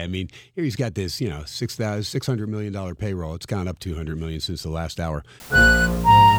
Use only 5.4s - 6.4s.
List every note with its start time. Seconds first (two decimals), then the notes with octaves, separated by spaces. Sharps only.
5.52 A#1 F3 F#6
6.05 G#2 A#5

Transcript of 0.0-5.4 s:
I mean, here he's got this, you know, six thousand six hundred million dollar payroll. It's gone up two hundred million since the last hour.